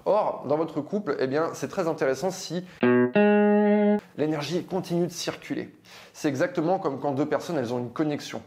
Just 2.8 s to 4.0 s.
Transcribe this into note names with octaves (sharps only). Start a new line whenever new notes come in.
B2
G#3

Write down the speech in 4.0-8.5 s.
l'énergie continue de circuler. C'est exactement comme quand deux personnes, elles ont une connexion.